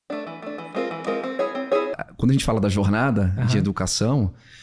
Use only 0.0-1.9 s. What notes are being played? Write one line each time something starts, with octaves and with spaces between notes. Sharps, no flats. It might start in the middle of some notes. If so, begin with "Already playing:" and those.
A3 D4
E3
A3 D4
E3
G#3 C4 F4 A#4
E3
G#3 C4 F4 A#4
C4
E4 G#4 C#5
C4
E4 G#4 C#5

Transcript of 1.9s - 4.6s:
quando a gente fala da jornada uhum. de educação,